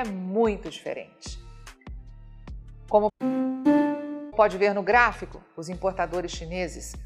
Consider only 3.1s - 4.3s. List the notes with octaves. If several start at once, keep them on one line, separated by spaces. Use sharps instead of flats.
C4
D4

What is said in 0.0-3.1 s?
muito diferente. Como